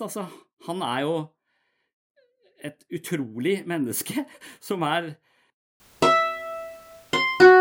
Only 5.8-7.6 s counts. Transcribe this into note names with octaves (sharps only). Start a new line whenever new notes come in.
E5
C6
F#4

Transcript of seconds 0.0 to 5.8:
Altså, han er jo et utrolig menneske som er